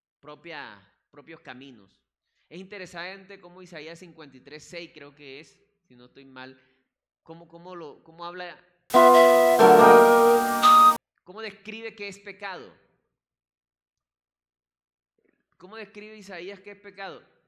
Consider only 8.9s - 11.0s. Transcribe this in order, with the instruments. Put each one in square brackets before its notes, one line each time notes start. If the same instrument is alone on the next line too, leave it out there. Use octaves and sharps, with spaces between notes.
[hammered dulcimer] B3 F4 [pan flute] E5
[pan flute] E5
[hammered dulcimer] D3 F#3 A3 [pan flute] A#4
[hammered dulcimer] A#3 D#5 G5
[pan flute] D#6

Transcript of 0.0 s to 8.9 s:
propios caminos. Es interesante cómo Isaías 53, 6 creo que es, si no estoy mal, cómo, cómo, lo, cómo habla,